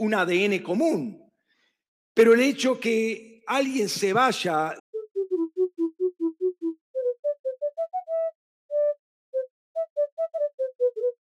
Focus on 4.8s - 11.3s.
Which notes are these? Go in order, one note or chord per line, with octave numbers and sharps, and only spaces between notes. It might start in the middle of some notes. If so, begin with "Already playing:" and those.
A4
G4
F#4
E4
F#4
E4
F#4
E4
F#4
E4
C5
B4
D5
C5
D5
E5
F#5
E5
D5
C5
E5
D5
E5
E5
D5
C5
B4
A4
B4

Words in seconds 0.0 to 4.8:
un ADN común. Pero el hecho que alguien se vaya